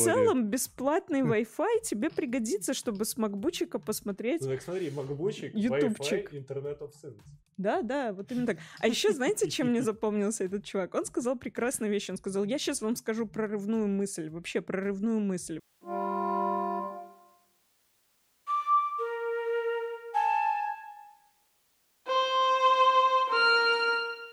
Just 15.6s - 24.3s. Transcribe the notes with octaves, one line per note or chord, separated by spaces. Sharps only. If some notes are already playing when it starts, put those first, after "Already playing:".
G3 F4
D6
A#4
G#5 A5
C5
A#4 F6